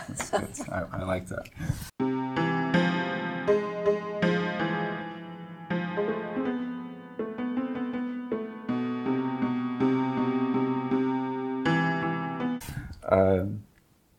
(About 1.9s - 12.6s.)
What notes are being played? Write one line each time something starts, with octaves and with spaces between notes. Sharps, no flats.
C3
E3
F3
G#3
G#3
F3
E3
F3
G#3
A3
C4
B3
A3
B3
C4
B3
B3
A3
B2
C3
B2
C3
B2
C3
C3
E3
E3
B3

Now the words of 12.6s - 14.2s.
Um,